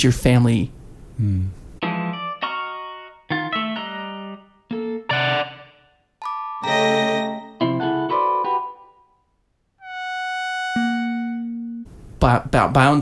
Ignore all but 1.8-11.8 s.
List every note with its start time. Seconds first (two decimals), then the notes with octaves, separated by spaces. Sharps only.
1.83 E3 F3 G#3
2.13 D5
2.42 F#4 D#5 A#5 C#6 F6
3.30 D#3 F4
3.53 A3 E5
3.76 G3 D#5 A#5 F#6
4.71 A#3 A4
5.11 C3 D5 F#5
6.22 A5 B5 D6
6.64 C#3 A3 G4 D#5 A#5 A#6
7.61 C3 F3 C4 E4
7.80 C#2 E4 F4 G#4 A4 F#5
8.09 F#4 A4 B4 C5 D5
8.45 F#4 G4 B4
9.81 F#5
10.76 A#3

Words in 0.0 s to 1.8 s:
your family mm.